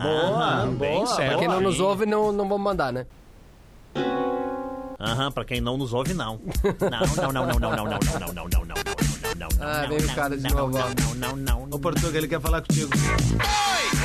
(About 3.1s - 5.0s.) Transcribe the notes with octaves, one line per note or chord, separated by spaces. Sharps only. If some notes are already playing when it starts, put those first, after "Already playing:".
C4 C#4 F#4 B4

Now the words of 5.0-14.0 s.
Aham, pra quem não nos ouve, não. Não, não, não, não, não, não, não, não, não, não, não, não, não, não, não, Ah, não, veio o não, cara de não, novo, ó. Não, não, não, O Portuga, ele quer falar contigo.